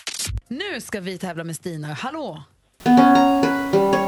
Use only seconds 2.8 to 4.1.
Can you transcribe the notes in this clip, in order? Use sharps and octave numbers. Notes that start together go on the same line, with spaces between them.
B3
C#4
A#5
B4
G3
C#5